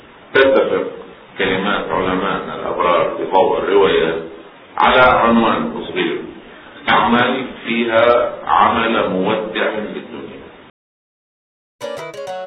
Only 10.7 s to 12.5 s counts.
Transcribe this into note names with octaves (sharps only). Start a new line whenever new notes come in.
A#3 C#4 D4 B4
D#3 E4 A#4 B4
G#3 C#4
F#3 A3 F#4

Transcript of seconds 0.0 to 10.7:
تتفق كلمات علماءنا الأبرار بضوء الروايات على عنوان صغير أعمال فيها عمل مودع للدنيا.